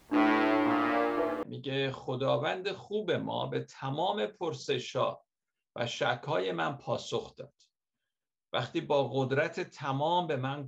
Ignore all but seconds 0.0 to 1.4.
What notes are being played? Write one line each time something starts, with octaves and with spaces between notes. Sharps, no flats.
A2 D4 F#4 B4 E5
A#2
D#4 G#4 B4 E5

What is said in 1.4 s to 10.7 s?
میگه خداوند خوب ما به تمام پرسشا و شکهای من پاسخ داد. وقتی با قدرت تمام به من